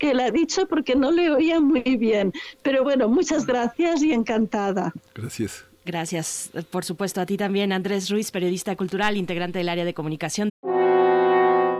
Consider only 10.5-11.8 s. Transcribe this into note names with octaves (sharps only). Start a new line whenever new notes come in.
B2 F3 C4 F#4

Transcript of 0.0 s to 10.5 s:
que él ha dicho porque no le oía muy bien. Pero bueno, muchas gracias y encantada. Gracias. Gracias, por supuesto, a ti también, Andrés Ruiz, periodista cultural, integrante del área de comunicación